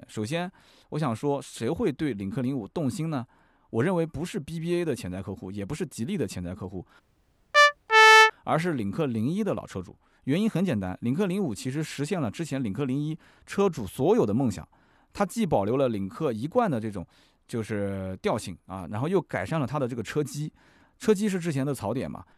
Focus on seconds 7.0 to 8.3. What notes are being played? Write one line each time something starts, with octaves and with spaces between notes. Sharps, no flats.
D5
A4